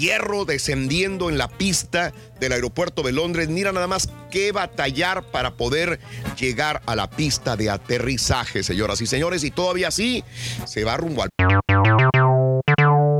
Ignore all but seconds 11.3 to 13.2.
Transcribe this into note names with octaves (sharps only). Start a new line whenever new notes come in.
F#2
G2
G2
A2
C3
C3
D3
D3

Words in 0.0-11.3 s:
hierro descendiendo en la pista del aeropuerto de Londres. Mira nada más qué batallar para poder llegar a la pista de aterrizaje, señoras y señores. Y todavía así se va rumbo al